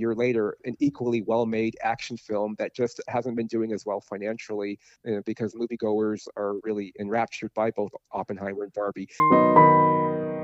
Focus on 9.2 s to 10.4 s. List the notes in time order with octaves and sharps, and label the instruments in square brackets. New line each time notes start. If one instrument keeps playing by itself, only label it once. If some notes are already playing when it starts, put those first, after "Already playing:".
Already playing: [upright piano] D#3 [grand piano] C6
[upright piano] F#3 B3 D#4
[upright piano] D#3 [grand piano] B5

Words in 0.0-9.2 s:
year later an equally well-made action film that just hasn't been doing as well financially you know, because moviegoers are really enraptured by both Oppenheimer and Barbie.